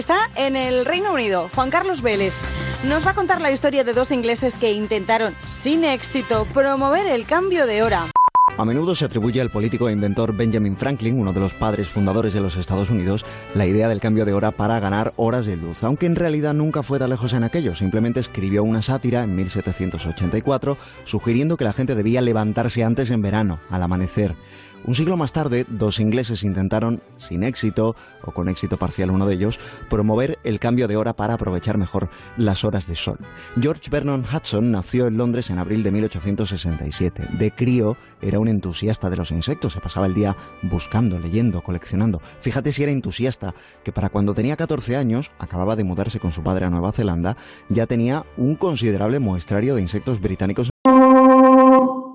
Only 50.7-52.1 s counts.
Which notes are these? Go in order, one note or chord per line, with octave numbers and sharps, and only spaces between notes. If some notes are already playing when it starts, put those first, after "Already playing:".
C4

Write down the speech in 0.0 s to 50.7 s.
está en el Reino Unido, Juan Carlos Vélez. Nos va a contar la historia de dos ingleses que intentaron, sin éxito, promover el cambio de hora. A menudo se atribuye al político e inventor Benjamin Franklin, uno de los padres fundadores de los Estados Unidos, la idea del cambio de hora para ganar horas de luz, aunque en realidad nunca fue tan lejos en aquello, simplemente escribió una sátira en 1784 sugiriendo que la gente debía levantarse antes en verano, al amanecer. Un siglo más tarde, dos ingleses intentaron, sin éxito, o con éxito parcial uno de ellos, promover el cambio de hora para aprovechar mejor las horas de sol. George Vernon Hudson nació en Londres en abril de 1867. De crío era un entusiasta de los insectos, se pasaba el día buscando, leyendo, coleccionando. Fíjate si era entusiasta, que para cuando tenía 14 años, acababa de mudarse con su padre a Nueva Zelanda, ya tenía un considerable muestrario de insectos británicos